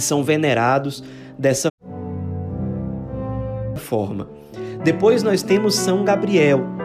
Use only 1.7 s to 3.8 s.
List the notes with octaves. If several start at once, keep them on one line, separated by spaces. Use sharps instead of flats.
F#2 D3 F#3 B3
C2 C3 E3 G3
B1 A2 G3 C4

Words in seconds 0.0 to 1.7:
são venerados dessa